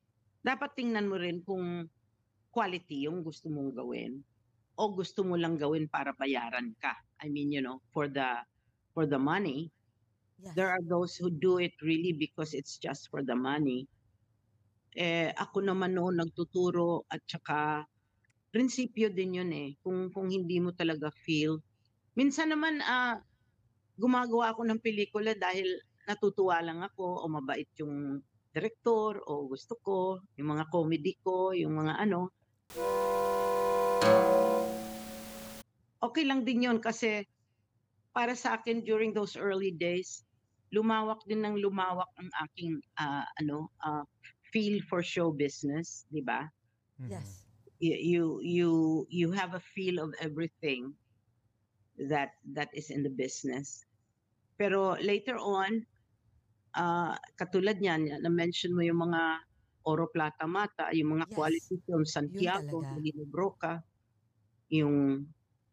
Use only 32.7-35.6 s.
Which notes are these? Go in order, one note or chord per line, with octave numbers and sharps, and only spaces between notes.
G3 F4 B4
A2 F#3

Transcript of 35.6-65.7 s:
Okay lang din yun kasi para sa akin during those early days, lumawak din ng lumawak ang aking ah, ano ah, feel for show business, di ba? Yes. You, you you you have a feel of everything that that is in the business. Pero later on, ah, katulad niyan, na-mention mo yung mga Oro Plata Mata, yung mga Yes. quality films, Santiago. Lino Broca, yung